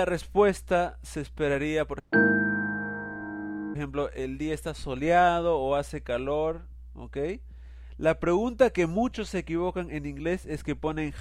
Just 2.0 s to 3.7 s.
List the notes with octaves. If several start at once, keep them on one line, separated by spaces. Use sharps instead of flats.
G#2 D#3 A#3 E4 G6